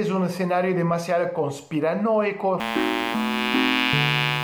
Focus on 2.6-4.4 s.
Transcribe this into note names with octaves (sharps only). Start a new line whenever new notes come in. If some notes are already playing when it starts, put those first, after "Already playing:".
Already playing: A#2 A3
C4 D#4 F#4
B2 A3
C4 D#4 F#4
D3